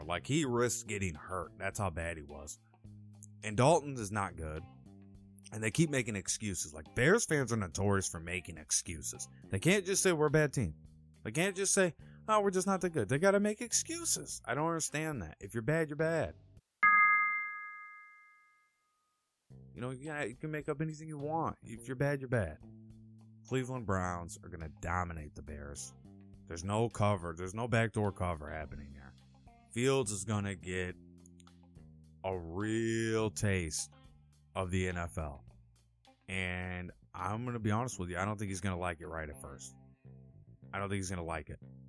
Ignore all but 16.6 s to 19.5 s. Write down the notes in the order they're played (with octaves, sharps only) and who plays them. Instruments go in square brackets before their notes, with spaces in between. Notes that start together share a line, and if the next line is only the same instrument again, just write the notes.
[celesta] D#6 G#6 C7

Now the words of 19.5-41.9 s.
You know, yeah, you can make up anything you want. If you're bad, you're bad. Cleveland Browns are going to dominate the Bears. There's no cover. There's no backdoor cover happening here. Fields is going to get a real taste of the NFL. And I'm going to be honest with you, I don't think he's going to like it right at first. I don't think he's going to like it.